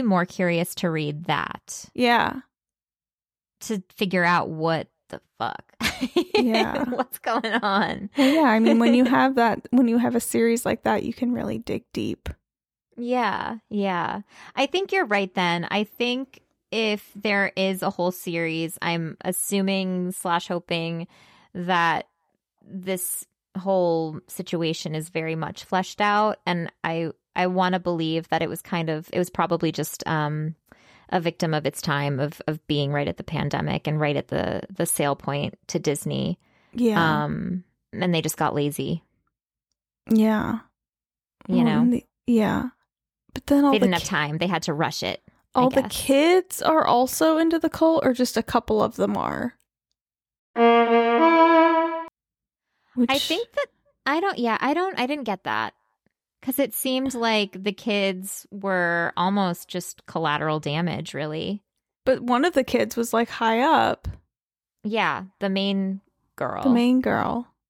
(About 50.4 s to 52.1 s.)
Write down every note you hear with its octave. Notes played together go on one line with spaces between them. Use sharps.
A#3
A#3
E4